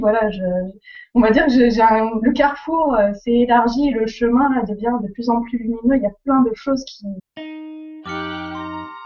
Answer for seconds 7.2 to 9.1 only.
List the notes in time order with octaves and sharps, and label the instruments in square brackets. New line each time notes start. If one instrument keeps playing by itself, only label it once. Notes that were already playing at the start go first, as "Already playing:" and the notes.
[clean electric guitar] D#4
[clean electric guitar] F2 [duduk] D#4 [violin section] G4 F#6 [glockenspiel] D6 F6 C#7
[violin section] A#5 [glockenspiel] C6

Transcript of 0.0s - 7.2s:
Voilà, je, on va dire que j'ai le carrefour euh, s'est élargi le chemin là devient de plus en plus lumineux. Il y a plein de choses qui,